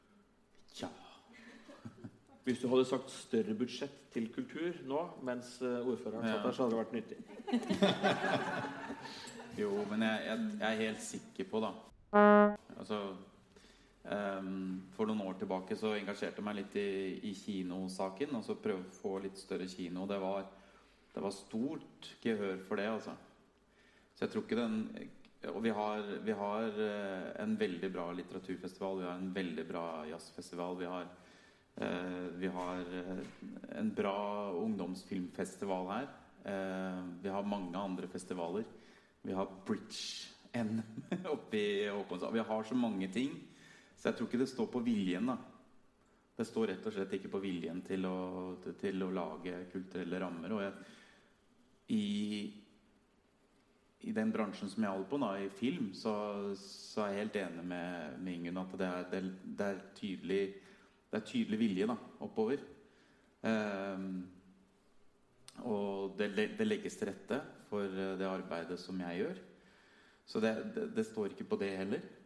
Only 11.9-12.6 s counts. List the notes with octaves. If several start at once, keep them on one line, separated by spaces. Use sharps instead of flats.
G#3